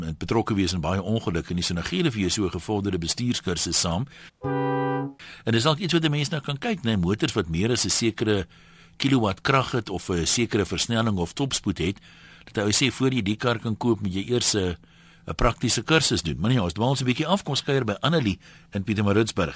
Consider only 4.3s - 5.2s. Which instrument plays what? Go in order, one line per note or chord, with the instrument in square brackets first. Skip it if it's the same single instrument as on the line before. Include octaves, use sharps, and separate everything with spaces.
[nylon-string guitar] C#3 [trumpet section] G4 B4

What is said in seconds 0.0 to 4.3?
betrokke wees in baie ongelukke nie. So nou gee hulle vir jou so 'n gevorderde bestuurskursus saam.